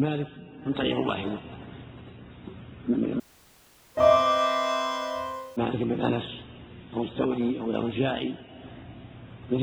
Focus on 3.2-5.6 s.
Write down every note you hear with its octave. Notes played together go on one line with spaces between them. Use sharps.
C4 B4 C5 D#5 E5 D6